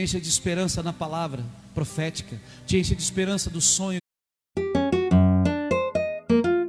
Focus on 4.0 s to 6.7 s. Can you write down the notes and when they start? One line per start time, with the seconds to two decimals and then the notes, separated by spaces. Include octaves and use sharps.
4.57 G4
4.75 C#4
4.92 F#4
5.11 F#2
5.45 D4
5.71 C5
5.95 D#5
6.29 A#3
6.44 F4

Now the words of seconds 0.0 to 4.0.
encha de esperança na palavra profética. Te encha de esperança do sonho